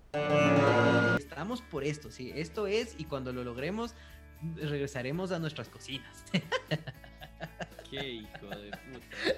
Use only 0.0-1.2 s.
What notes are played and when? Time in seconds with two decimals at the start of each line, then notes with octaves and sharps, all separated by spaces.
0.14 A2 D3 F3 A#3 C#4
0.30 D3
0.46 C#3
0.56 C#3
0.67 A#2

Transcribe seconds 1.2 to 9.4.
estamos por esto, sí, esto es, y cuando lo logremos, regresaremos a nuestras cocinas. Qué hijo de puta.